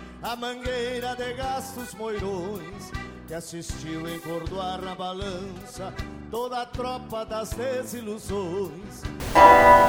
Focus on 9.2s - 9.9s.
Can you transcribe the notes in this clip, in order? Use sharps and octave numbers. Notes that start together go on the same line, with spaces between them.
E3 G3 B3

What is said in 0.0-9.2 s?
a mangueira de gastos moirões, que assistiu encordoar na balança toda a tropa das desilusões